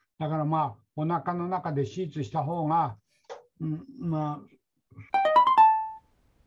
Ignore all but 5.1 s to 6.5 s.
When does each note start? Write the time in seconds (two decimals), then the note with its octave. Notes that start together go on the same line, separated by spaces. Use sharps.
5.14 G5
5.25 D#5
5.36 B5
5.47 C6
5.58 A5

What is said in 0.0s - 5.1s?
だからまあ、お腹の中で手術した方が、うん、ま